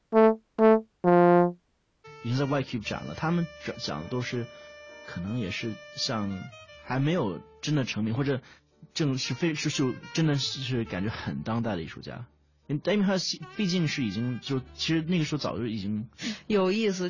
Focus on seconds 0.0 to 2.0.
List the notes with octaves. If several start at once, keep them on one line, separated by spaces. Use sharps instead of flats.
A3
A3
F3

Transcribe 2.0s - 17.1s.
已经在 Y Cube 展了。他们讲讲的都是可能也是像还没有真的成名，或者正是非是就真的是感觉很当代的艺术家。Damien Hirst 毕竟是已经就其实那个时候早就已经 有意思。